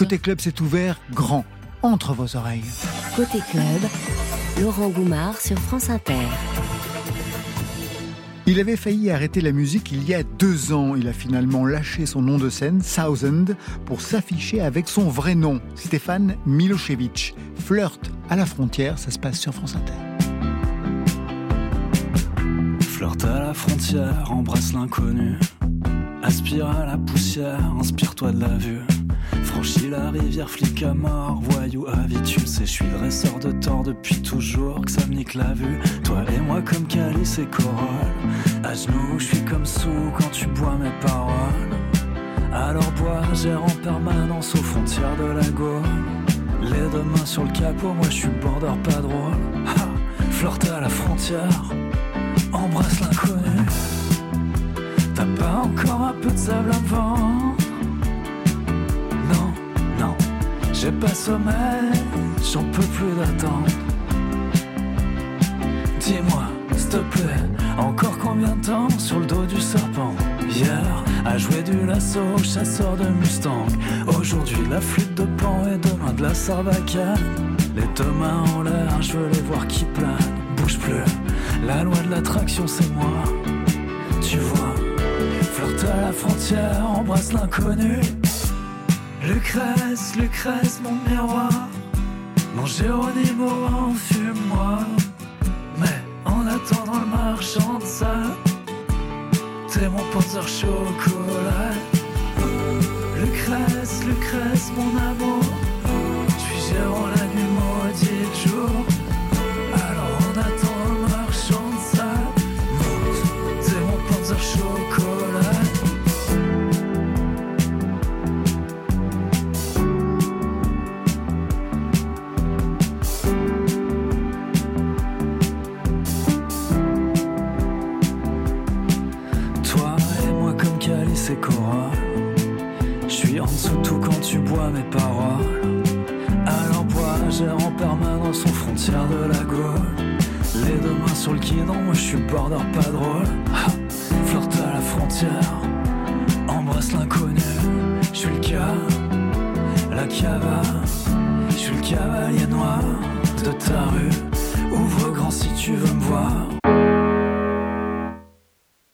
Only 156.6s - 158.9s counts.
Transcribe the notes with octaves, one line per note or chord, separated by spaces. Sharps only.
E2 G#3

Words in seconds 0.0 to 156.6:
Côté club, c'est ouvert grand, entre vos oreilles. Côté club, Laurent Goumard sur France Inter. Il avait failli arrêter la musique il y a deux ans. Il a finalement lâché son nom de scène, Thousand, pour s'afficher avec son vrai nom, Stéphane Milosevic. Flirt à la frontière, ça se passe sur France Inter. Flirt à la frontière, embrasse l'inconnu. Aspire à la poussière, inspire-toi de la vue. Franchis la rivière, flic à mort, voyou le sais, je suis dresseur de tort depuis toujours, que ça me nique la vue. Toi et moi comme calice et corolle, à genoux, je suis comme sous quand tu bois mes paroles. Alors bois, gère en permanence aux frontières de la Gaule. Les deux mains sur le capot, moi je suis border pas drôle. Ha, flirte à la frontière, embrasse l'inconnu. T'as pas encore un peu de sable à j'ai pas sommeil, j'en peux plus d'attendre. Dis-moi, s'il te plaît, encore combien de temps sur le dos du serpent? Hier, à jouer du lasso, chasseur de Mustang. Aujourd'hui, la flûte de pan et demain de la sarbacane. Les deux mains en l'air, je veux les voir qui planent. Bouge plus, la loi de l'attraction, c'est moi. Tu vois, flirte à la frontière, embrasse l'inconnu. Lucrèce, Lucrèce, mon miroir. Mon Géronimo, enfume-moi. Mais en attendant le marchand de sable, t'es mon panzer chocolat. Lucrèce, Lucrèce, mon amour. Suis gérant la nuit maudite jour. De la Gaule. Les deux mains sur le guidon, moi je suis border pas drôle. Ha, Flirte à la frontière, embrasse l'inconnu Je suis le gars, la cava Je suis le cavalier noir de ta rue. Ouvre grand si tu veux me voir.